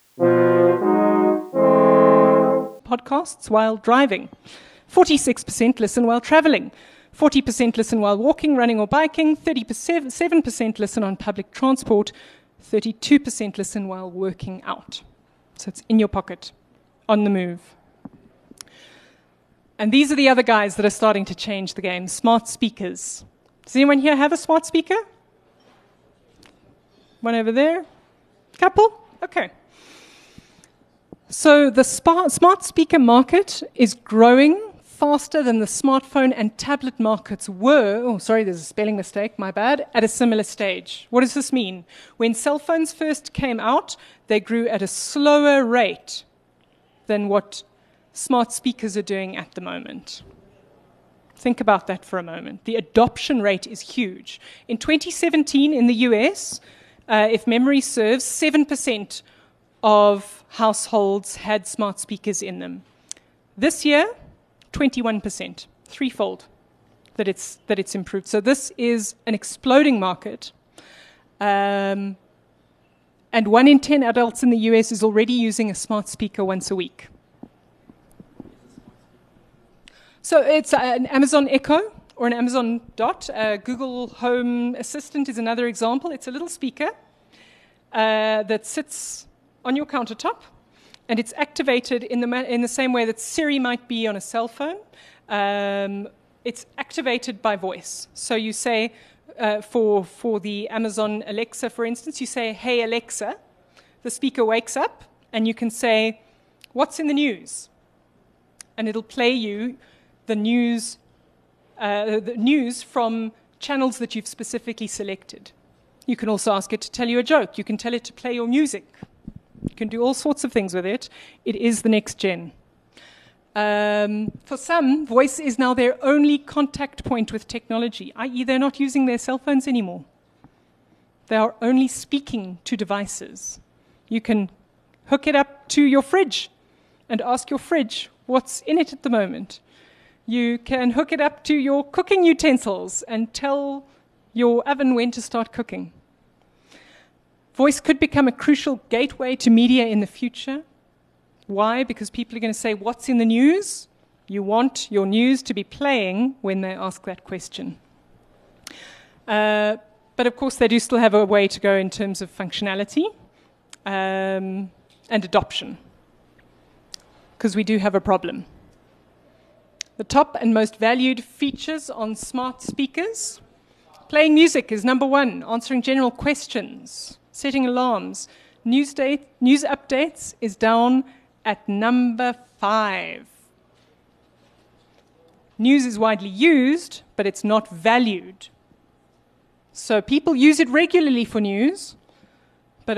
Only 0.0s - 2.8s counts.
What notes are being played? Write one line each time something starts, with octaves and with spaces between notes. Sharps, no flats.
B2 F3
F#3 G#3 D#4 F#4
E3 G#3 A3 C4